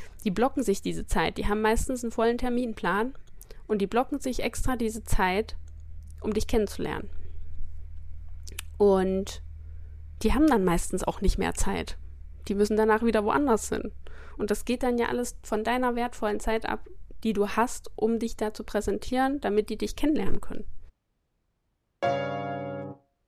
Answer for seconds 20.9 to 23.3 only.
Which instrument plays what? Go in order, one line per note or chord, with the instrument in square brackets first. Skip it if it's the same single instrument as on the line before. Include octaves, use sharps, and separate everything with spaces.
[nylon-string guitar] G2 C#3 [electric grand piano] C#5 F5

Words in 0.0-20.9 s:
die blocken sich diese Zeit. Die haben meistens einen vollen Terminplan und die blocken sich extra diese Zeit, um dich kennenzulernen. Und die haben dann meistens auch nicht mehr Zeit. Die müssen danach wieder woanders hin. Und das geht dann ja alles von deiner wertvollen Zeit ab, die du hast, um dich da zu präsentieren, damit die dich kennenlernen können.